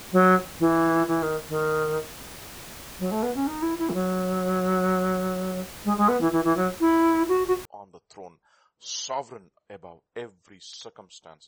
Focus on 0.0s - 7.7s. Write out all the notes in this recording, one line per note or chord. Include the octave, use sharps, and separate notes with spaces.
F#3
E3
E3
D#3
D#3
F#3
A3
B3
C#4
D#4
E4
E4
E3
F#3
G#3
G#3
B3
E3
E3
E3
F#3
E4
F#4
F#4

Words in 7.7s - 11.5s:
on the throne, sovereign above every circumstance